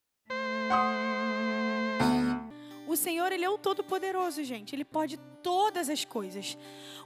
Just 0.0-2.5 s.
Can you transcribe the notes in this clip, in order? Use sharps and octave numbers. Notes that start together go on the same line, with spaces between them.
A3 C5
F#5 C6 D#6
D2 B3 D#4 B4